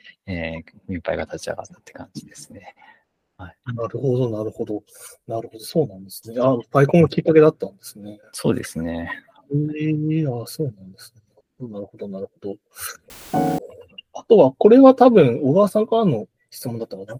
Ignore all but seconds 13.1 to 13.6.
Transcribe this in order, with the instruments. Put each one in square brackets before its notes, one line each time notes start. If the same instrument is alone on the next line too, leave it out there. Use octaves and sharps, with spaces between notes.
[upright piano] F2 D#3 A#3 C#4 F#5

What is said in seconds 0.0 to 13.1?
えー、頻繁が立ち上がったって感じですね。なるほど、なるほど。なるほど、そうなんですね。あ、パイコンがきっかけだったんですね。そうですね。ええあ、そうなんですね。なるほど、なるほど。